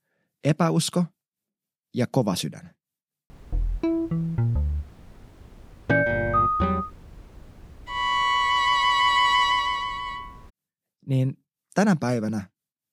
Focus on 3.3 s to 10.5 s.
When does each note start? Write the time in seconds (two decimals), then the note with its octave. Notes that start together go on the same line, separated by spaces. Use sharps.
3.53 E1
3.83 E4
4.11 E3
4.38 A#2
4.55 D2
5.89 A#2 E3 C#4 D5 G6 C#7
6.06 G1 A#2
6.34 D#6
6.60 E2 F#3 G3
7.92 B5 C#6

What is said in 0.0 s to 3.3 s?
Epäusko ja kova sydän.